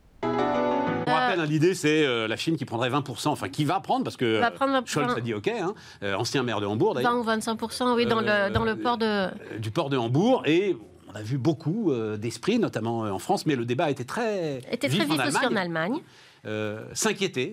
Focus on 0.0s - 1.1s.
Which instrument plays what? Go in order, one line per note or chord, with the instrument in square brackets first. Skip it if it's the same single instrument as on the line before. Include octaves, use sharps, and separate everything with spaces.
[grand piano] B2 E4 G#4
G#4
D4 F#4
B3 D4
C#4
A2 E3 B3